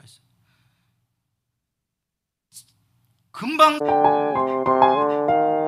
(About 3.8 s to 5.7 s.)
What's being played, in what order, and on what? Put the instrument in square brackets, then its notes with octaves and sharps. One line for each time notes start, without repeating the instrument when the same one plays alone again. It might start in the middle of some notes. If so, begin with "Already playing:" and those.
Already playing: [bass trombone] D3
[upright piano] G5
G#5
[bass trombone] C3 [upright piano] C6
[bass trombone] C3 [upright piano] C6
[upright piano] G#5
[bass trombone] D3
[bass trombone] D#3 [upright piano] F5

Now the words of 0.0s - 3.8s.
있어요. 금방